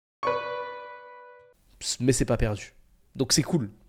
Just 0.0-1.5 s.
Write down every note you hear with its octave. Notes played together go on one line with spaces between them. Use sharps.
B4 D5 C#6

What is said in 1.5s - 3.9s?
mais c'est pas perdu. Donc c'est cool.